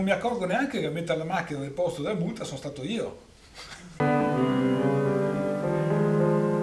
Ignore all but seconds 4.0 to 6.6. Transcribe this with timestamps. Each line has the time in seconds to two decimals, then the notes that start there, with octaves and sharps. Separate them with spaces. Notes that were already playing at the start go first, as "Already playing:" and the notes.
Already playing: D3 B3
4.21 B3
4.34 C3
4.48 G3
4.77 C#3 G3
5.05 G3
5.20 D3
5.34 G3
5.62 D#3 F3
5.90 G#3
6.20 F3